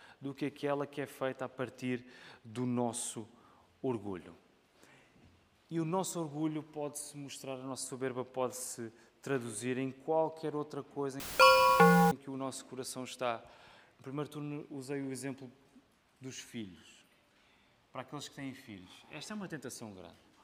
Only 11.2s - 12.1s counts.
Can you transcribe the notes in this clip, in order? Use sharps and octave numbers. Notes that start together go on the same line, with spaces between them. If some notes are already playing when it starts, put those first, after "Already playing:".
C5 B5 C#6
F3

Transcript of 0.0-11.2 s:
do que aquela que é feita a partir do nosso orgulho? E o nosso orgulho pode-se mostrar, a nossa soberba pode-se traduzir em qualquer outra coisa